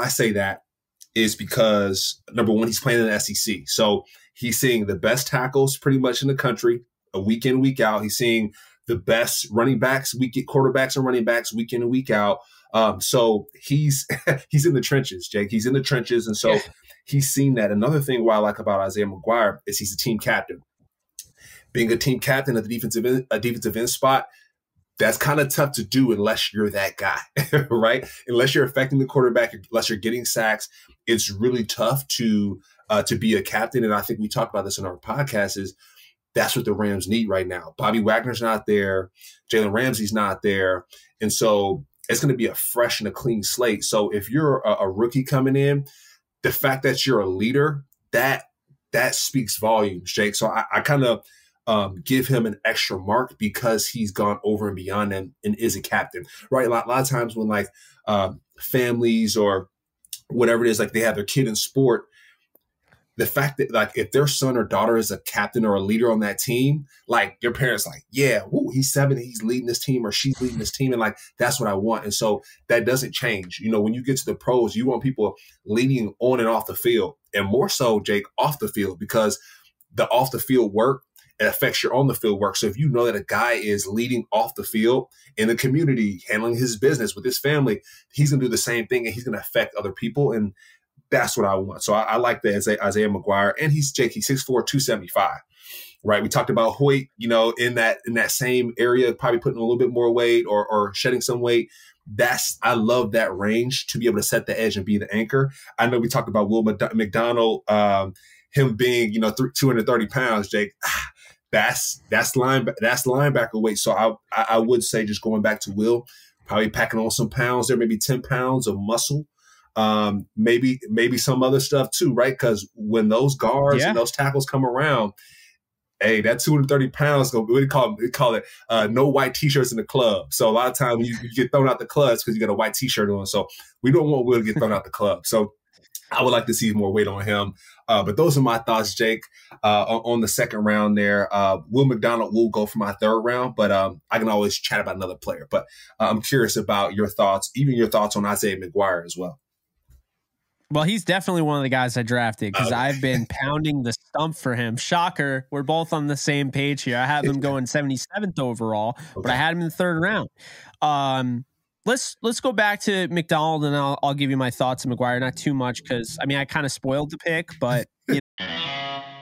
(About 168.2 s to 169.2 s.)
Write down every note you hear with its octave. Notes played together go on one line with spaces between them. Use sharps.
F#2
E2
E3
C#3